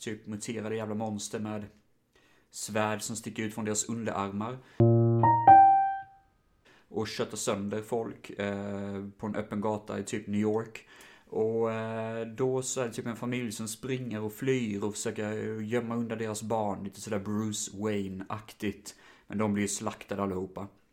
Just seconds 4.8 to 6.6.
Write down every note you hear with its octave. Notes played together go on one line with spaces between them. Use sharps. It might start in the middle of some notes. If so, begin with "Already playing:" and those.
Already playing: A#2
A#5
G5